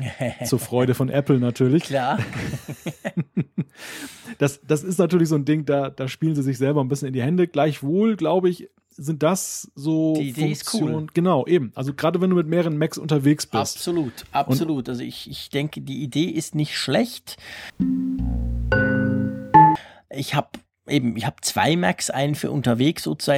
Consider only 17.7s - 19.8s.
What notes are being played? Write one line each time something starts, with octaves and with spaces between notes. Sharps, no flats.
F#3 C4
A#1
G#2 C3 C5
D#3 D#4